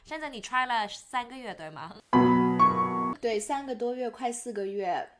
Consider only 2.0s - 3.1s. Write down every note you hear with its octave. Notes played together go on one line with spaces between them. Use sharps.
B2 F#3 B5
C#6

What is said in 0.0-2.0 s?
现在你 try 了三个月，对吗？